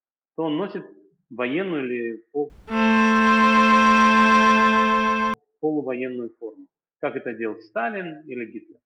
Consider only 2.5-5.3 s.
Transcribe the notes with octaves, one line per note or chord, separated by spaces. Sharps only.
A3 C5